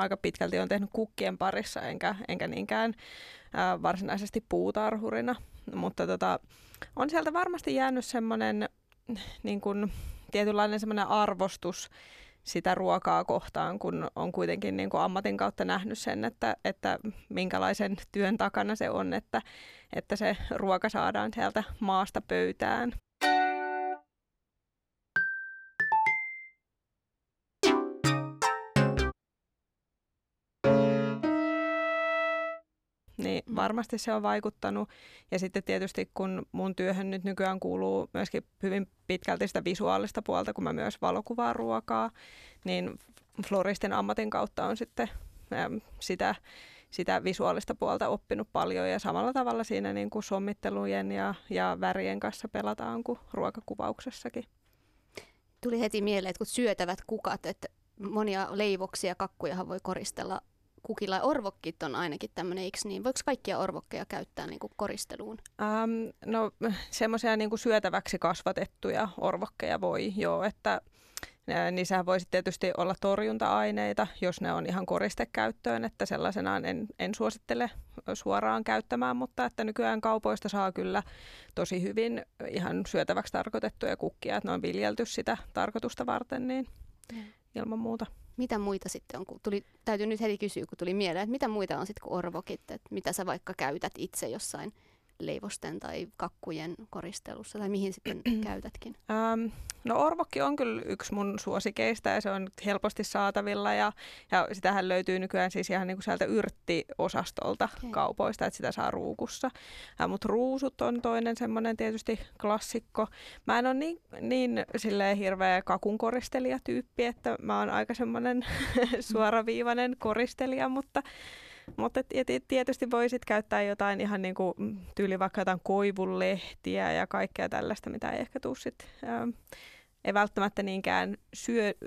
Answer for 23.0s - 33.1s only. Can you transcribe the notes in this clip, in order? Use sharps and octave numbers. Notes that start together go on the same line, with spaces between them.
D4 F#4 F#5
G6
A6
A5
C7
C4 D4 E4 F#4 G4
C#3 D#4 D6 D#6
A4 C5 G5 A5 A#5
C#3 G#3 C4 F#4 C6 E7
C2 G4
C#3 A3
D#4 E5